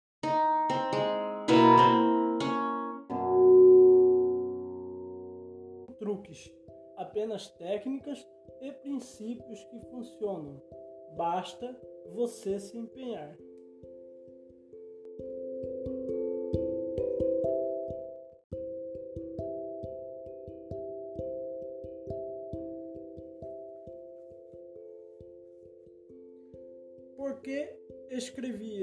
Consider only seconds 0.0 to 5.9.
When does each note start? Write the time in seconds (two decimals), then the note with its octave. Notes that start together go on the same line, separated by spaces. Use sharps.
0.23 D#4
0.70 C4
0.93 G#3
1.48 B2 A#3 E4 B4
1.77 A#3 C4
2.40 C#4
3.10 F#2 B2 F#3